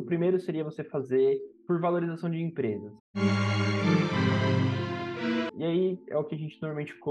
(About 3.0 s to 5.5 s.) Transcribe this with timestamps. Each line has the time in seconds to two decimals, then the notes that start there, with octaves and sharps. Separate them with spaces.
3.14 G#2 G3 G#3 C#6 F6 C7
3.77 D#3 F3 A4 D6
4.07 F2 G#2 C3 C5 B5
4.64 F4
5.13 A#3 E4 B4